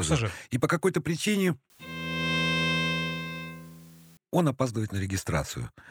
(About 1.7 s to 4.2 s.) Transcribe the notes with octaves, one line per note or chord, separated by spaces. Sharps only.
E2 C5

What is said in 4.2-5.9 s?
он опаздывает на регистрацию.